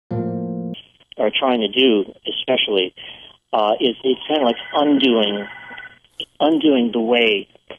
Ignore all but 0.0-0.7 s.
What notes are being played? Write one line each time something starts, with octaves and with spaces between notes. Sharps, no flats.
A2 F3 A#3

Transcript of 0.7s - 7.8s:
are trying to do, especially, uh, is it's kind of like undoing, undoing the way